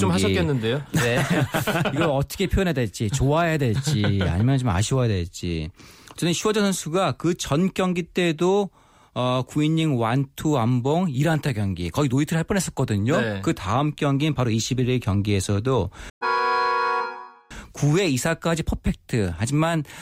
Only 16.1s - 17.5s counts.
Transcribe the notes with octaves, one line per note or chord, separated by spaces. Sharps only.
B3 F#4 A#4 B4 G#5